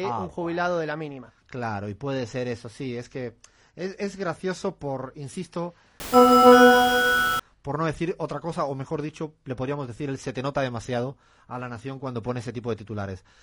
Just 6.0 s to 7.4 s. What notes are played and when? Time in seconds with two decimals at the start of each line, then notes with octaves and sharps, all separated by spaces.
6.13 B3 E6
6.32 E6
6.43 B3
6.52 F#6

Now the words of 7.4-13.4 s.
por no decir otra cosa, o mejor dicho, le podríamos decir el se te nota demasiado a la nación cuando pone ese tipo de titulares.